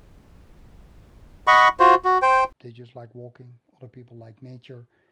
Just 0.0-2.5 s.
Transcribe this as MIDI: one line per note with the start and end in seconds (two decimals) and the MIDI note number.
1.47 1.68 75
1.47 1.68 78
1.47 1.68 83
1.47 1.68 85
1.80 1.95 65
1.80 1.95 66
1.80 1.95 72
2.05 2.18 66
2.22 2.44 72
2.22 2.44 79